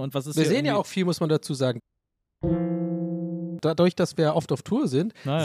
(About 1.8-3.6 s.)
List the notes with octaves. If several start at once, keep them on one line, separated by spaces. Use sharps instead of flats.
E3 F3